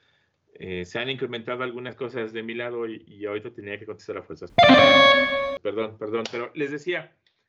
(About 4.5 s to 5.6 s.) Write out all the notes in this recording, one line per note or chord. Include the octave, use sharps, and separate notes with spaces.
F5
D5
C4
D5
C#5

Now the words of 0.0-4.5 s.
eh, se han incrementado algunas cosas de mi lado y, ahorita tenía que contestar a fuerzas.